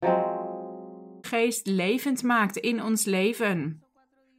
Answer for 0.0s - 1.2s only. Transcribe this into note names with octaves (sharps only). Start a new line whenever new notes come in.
F3 F#3 G#3 C4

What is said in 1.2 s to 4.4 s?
Geest levend maakt in ons leven.